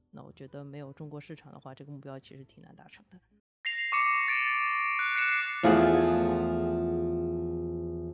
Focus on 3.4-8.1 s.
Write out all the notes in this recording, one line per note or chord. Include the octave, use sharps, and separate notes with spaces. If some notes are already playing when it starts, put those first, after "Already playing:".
A#6 C7 F7
C#6 D6 C#7 F7
A6 D7
F#6
F#6 C7 C#7 E7
E2 F3 A3 F4 G#4 F#5